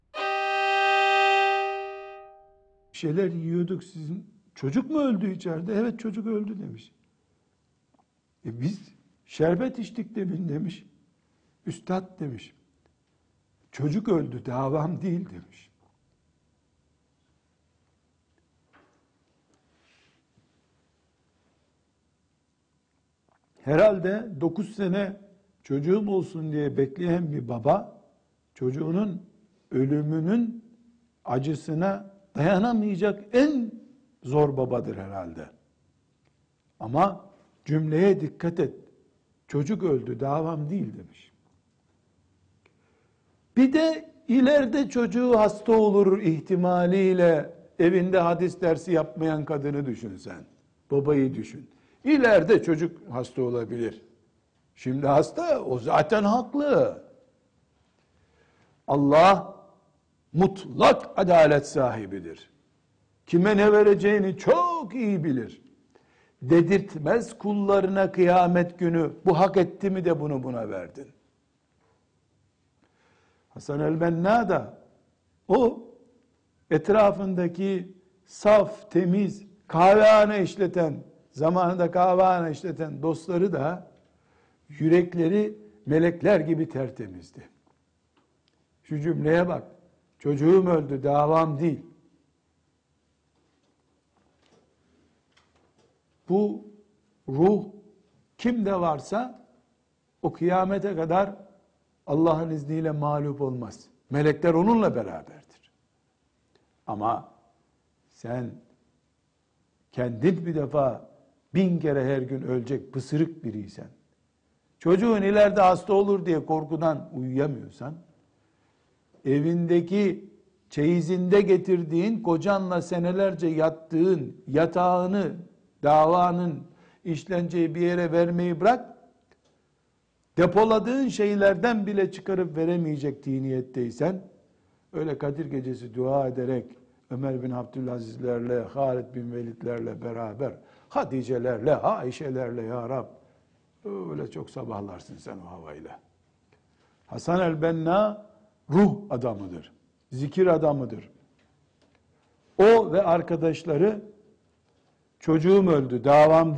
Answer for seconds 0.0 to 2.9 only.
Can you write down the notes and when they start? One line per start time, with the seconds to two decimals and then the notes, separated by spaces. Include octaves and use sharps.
0.14 G4 D#5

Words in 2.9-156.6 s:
şeyler yiyorduk. Sizin çocuk mu öldü içeride? Evet çocuk öldü demiş. E biz şerbet içtik demin demiş. Üstad demiş. Çocuk öldü davam değil demiş. Herhalde 9 sene çocuğum olsun diye bekleyen bir baba çocuğunun ölümünün acısına dayanamayacak en zor babadır herhalde. Ama cümleye dikkat et. Çocuk öldü, davam değil demiş. Bir de ileride çocuğu hasta olur ihtimaliyle evinde hadis dersi yapmayan kadını düşün sen. Babayı düşün. İleride çocuk hasta olabilir. Şimdi hasta, o zaten haklı. Allah mutlak adalet sahibidir. Kime ne vereceğini çok iyi bilir. Dedirtmez kullarına kıyamet günü bu hak etti mi de bunu buna verdin. Hasan el-Benna da o etrafındaki saf, temiz, kahvehane işleten, zamanında kahvehane işleten dostları da yürekleri melekler gibi tertemizdi. Şu cümleye bak. Çocuğum öldü, davam değil. Bu ruh kimde varsa o kıyamete kadar Allah'ın izniyle mağlup olmaz. Melekler onunla beraberdir. Ama sen kendin bir defa bin kere her gün ölecek pısırık biriysen, çocuğun ileride hasta olur diye korkudan uyuyamıyorsan, evindeki çeyizinde getirdiğin, kocanla senelerce yattığın yatağını, davanın işleneceği bir yere vermeyi bırak, depoladığın şeylerden bile çıkarıp veremeyecek niyetteysen, öyle Kadir gecesi dua ederek, Ömer bin Abdülazizlerle, Halid bin Velidlerle beraber, Haticelerle, Ayşelerle ya Rab, öyle çok sabahlarsın sen o havayla. Hasan el-Benna ruh adamıdır. Zikir adamıdır. O ve arkadaşları çocuğum öldü, davam